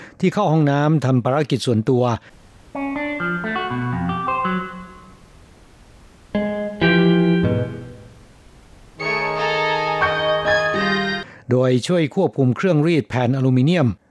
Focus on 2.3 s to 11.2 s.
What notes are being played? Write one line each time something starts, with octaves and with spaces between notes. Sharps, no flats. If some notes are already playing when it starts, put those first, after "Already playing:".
C#4
D4
F3
A3
F#4
B2
F2
G4
C5
F#3
G#3
E3 F3 G4
G#2 B2
D#3 A3 G#4 C#5 C#7
A4 G#5 A#5
D#5 C#6 G6 C#7
D#5 G#5 G#6 A6
G3 F4 G6 A#6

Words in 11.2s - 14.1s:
โดยช่วยควบคุมเครื่องรีดแผ่นอลูมิเนียม